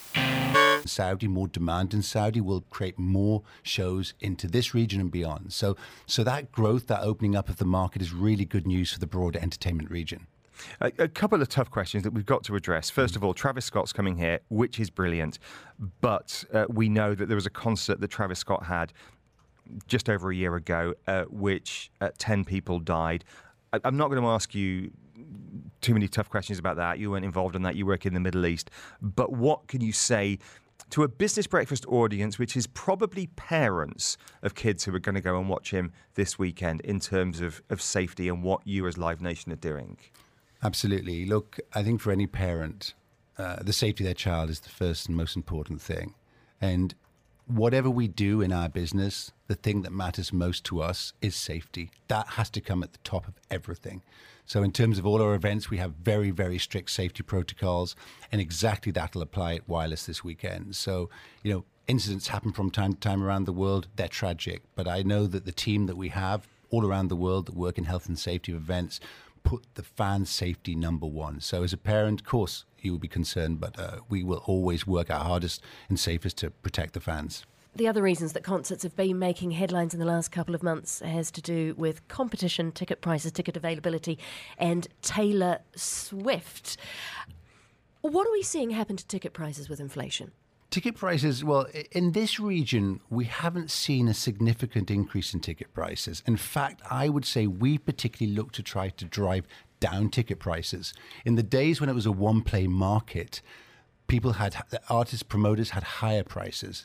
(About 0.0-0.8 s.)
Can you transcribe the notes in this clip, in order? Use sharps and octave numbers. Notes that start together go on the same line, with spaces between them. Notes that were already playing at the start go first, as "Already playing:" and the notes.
D#2 C3
D3 C#5 C#6